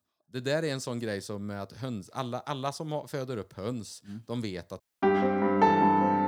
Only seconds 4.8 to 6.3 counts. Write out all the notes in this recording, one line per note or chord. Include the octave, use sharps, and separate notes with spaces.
G2 G4
C4
G2
E3 A4
G2
C4